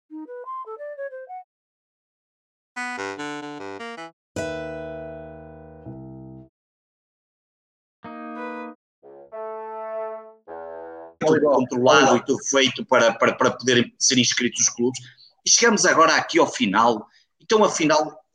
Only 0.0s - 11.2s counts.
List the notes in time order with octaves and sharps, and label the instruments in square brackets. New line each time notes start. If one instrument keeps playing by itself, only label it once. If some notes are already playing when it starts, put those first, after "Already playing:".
[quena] D#4
B4
C6
A4
D5
C#5
C5
F#5
[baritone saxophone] B3
G2
D3
D3
G2
A#3
E3
[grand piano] D#2 [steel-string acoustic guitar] B4 E5
[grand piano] C2
[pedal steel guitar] A#3 D#4
[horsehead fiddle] B4
[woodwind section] C#2
A3
E2